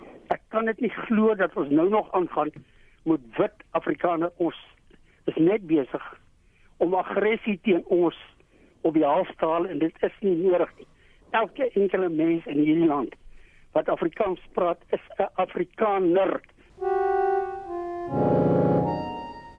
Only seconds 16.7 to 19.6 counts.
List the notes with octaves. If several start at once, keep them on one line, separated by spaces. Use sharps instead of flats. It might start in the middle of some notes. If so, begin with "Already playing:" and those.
F#4 G4
F4
F2 G#2 B2 D3 C#4
A#5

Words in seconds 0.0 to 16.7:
Ek kan dit nie glo dat ons nou nog aangaan met wit Afrikaners ons is net besig om aggressie teen ons op die halfstaal en dit is nie nodig nie. Elke enkele mens in hierdie land wat Afrikaans praat is 'n Afrikaner.